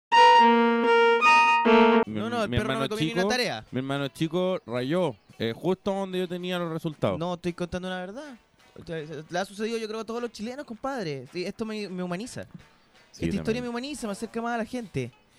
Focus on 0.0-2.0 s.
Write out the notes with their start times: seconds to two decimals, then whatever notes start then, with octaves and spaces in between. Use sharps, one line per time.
0.11 B4 A#5
0.40 A#3
0.85 A#4
1.22 A#5 D#6
1.64 A3 A#3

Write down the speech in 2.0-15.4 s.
mi, no, no, el mi perro no me comió ni una tarea. mi hermano chico rayó eh, justo donde yo tenía los resultados. No, estoy contando una verdad. Le ha sucedido yo creo a todos los chilenos, compadre. Esto me, me humaniza. Sí, Esta historia me humaniza, me acerca más a la gente.